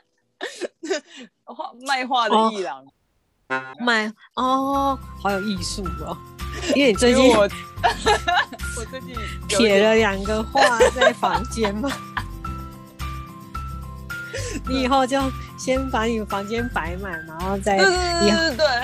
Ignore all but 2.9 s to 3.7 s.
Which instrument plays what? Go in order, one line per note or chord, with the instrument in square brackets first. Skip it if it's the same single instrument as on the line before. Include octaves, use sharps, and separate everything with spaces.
[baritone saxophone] C3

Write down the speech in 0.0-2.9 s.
画卖画的艺廊。